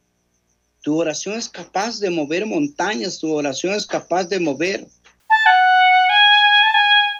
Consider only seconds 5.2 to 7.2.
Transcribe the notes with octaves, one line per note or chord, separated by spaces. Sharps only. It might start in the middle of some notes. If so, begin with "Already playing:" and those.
A5
F#5
G#5
A5
G#5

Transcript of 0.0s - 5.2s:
Tu oración es capaz de mover montañas, tu oración es capaz de mover.